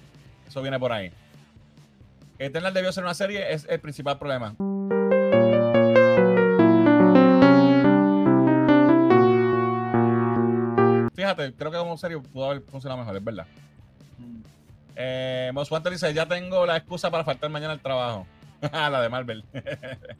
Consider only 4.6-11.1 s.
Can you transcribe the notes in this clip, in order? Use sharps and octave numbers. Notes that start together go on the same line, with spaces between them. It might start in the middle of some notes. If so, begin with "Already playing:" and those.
Already playing: G3
G3 A#4
C5
A#2 C#5
D5
A#2 C#5
C5
F#3 B4
A#4
A#2 E4
D4
F#3
C4
C3 C#4
G3 D4
C3 E4
D#4
C3 D4
E4
A#2 F#4
A#2
A#2
A#2
A#2 G4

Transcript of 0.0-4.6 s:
Eso viene por ahí. Eternal debió ser una serie, es el principal problema.